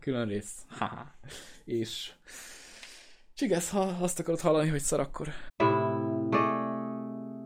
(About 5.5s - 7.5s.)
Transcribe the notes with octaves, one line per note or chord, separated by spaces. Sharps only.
A2 C3 E4 E5
A3 G#4 D5 D#5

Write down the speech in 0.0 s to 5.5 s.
Külön rész. És Csigesz, ha azt akarod hallani, hogy szar, akkor,